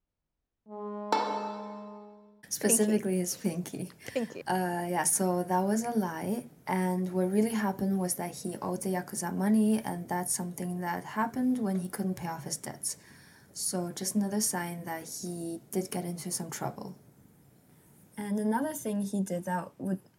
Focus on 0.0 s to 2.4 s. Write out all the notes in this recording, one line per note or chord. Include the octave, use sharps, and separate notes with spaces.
G#3
A4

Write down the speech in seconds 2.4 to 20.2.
Specifically, his pinky. pinky. pinky. Uh, yeah, so that was a lie. And what really happened was that he owed the Yakuza money, and that's something that happened when he couldn't pay off his debts. So, just another sign that he did get into some trouble. And another thing he did that would